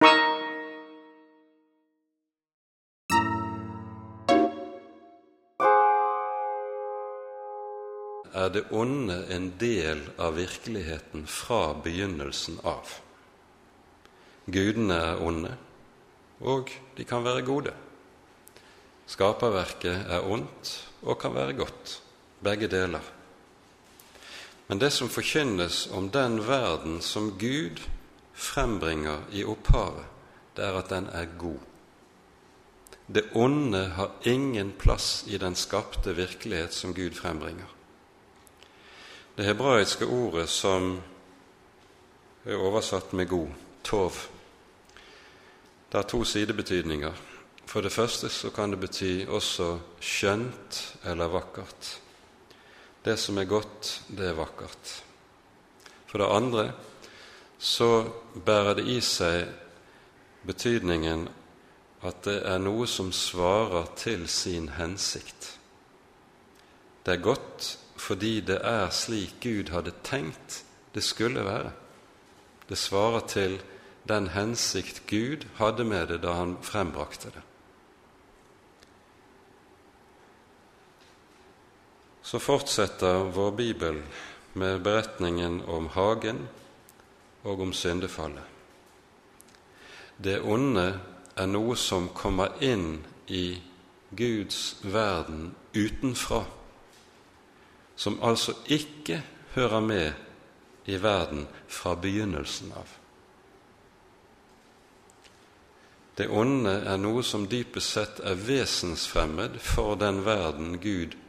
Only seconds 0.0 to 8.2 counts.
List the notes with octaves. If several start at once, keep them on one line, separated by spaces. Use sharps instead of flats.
D#4 A#4 A#5 C#6 D#6 E6
F#2 A2 A#5 D6 E6
A#3 C#4 D#4 E4 F#4 G4 C#5 F5
G#4 C5 F#5 D6